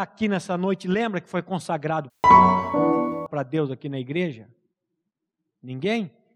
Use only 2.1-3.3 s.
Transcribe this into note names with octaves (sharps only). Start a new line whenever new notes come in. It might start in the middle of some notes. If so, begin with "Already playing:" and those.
B5
F#2 C#6
E3 B3 D4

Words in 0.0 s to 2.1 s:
aqui nessa noite, lembra que foi consagrado